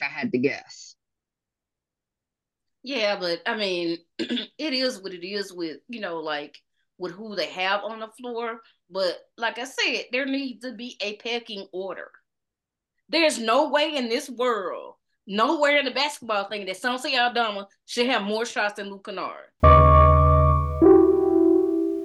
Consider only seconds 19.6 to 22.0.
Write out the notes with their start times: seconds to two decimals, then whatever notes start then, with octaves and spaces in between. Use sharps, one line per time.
19.63 D#2 C#3 B4 D#5 C#6 D6
20.82 E4 F#4 G4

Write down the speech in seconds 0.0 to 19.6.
I had to guess. Yeah, but I mean, it is what it is with, you know, like with who they have on the floor. But like I said, there needs to be a pecking order. There's no way in this world, nowhere in the basketball thing that Santi Aldama should have more shots than Luke Kennard.